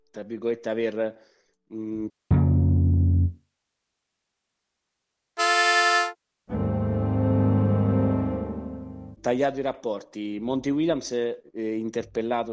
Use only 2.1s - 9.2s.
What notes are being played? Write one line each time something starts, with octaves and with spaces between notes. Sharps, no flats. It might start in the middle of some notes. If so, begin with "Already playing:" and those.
F2 C#3 A#3
F4 A4
D#2 G#2 G3 A3 C4